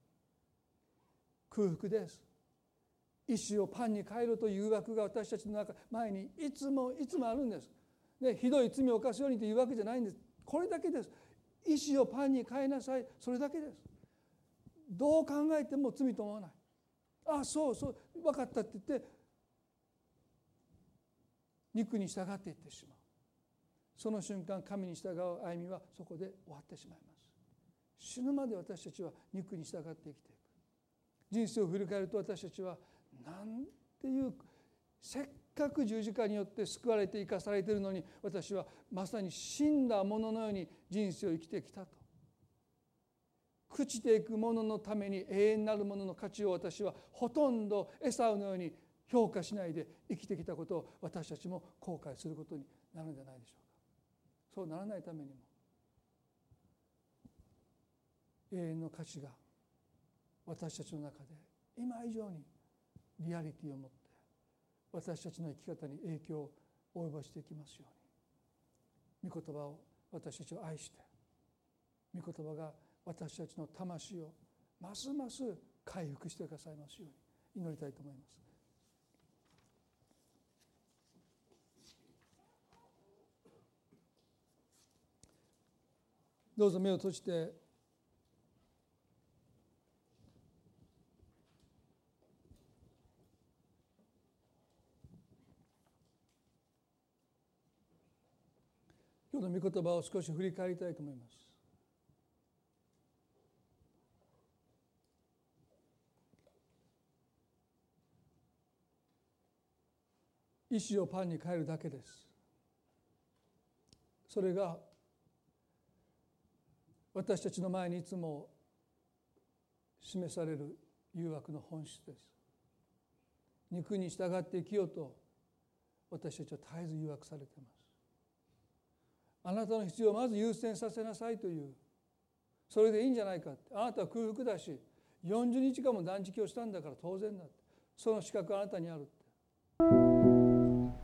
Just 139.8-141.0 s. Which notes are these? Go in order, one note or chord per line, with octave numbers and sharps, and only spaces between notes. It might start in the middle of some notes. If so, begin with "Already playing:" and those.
Already playing: E4 E5
B2
B2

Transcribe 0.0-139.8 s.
空腹です意をパンに変えるという誘惑が私たちの中前にいつもいつもあるんです。でひどい罪を犯すようにというわけじゃないんです。これだけです。意思をパンに変えなさいそれだけです。どう考えても罪と思わない。あそうそう分かったって言って肉に従っていってしまう。その瞬間神に従う歩みはそこで終わってしまいます。死ぬまで私たちは肉に従って生きていく。人生を振り返ると私たちはなんていうせっかく十字架によって救われて生かされているのに私はまさに死んだもののように人生を生きてきたと。朽ちていくもののために永遠なるものの価値を私はほとんどエサウのように評価しないで生きてきたことを私たちも後悔することになるんじゃないでしょうか。そうならないためにも永遠の価値が私たちの中で今以上にリアリティを持って私たちの生き方に影響を及ぼしていきますように御言葉を私たちを愛して御言葉が私たちの魂をますます回復してくださいますように祈りたいと思います。どうぞ目を閉じて今日の御言葉を少し振り返りたいと思います。意志をパンに変えるだけです。それが私たちの前にいつも示される誘惑の本質です。肉に従って生きようと私たちは絶えず誘惑されています。あなたの必要をまず優先させなさいという。それでいいんじゃないかあなたは空腹だし 40日間も断食をしたんだから当然だって。その資格あなたにあるって。